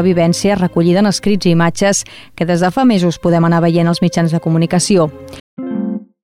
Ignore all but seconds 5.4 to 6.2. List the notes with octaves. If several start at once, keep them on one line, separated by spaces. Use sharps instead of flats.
G3 A3 C4 F4 C5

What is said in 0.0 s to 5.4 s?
vivència recollida en escrits i imatges que des de fa mesos podem anar veient als mitjans de comunicació.